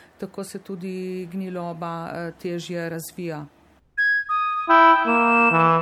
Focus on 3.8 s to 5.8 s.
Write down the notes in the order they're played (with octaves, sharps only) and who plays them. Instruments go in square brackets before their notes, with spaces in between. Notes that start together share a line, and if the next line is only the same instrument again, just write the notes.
[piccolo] G#6
D#6
[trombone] E4 [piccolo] G5
[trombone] A#3 [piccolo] E7
[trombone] E3